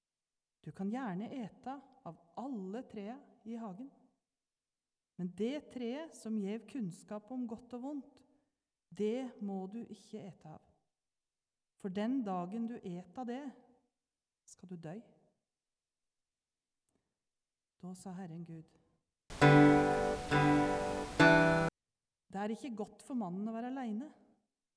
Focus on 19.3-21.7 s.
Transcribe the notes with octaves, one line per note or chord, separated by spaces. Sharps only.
D3 G3 B3
D3 G3 B3
E3 G3 D4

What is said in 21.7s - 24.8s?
det er ikke godt for mannen å være aleine.